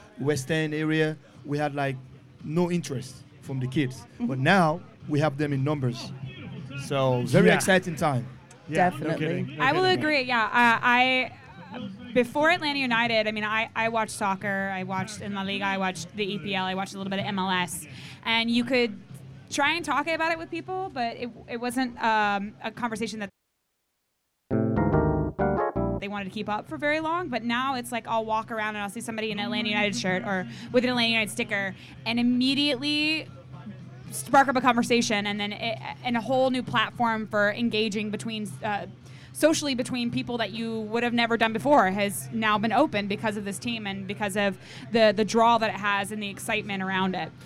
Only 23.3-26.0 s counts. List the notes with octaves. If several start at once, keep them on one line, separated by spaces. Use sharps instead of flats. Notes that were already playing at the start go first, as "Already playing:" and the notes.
A2 C3
D2 G#2 E3 F5 A#5
G#1 D2 D#3 A3 G4 A#4
D2 G3 A#3 F5 F#5
F4 G#4 A4 C#5 D#5
A#1 G3 E4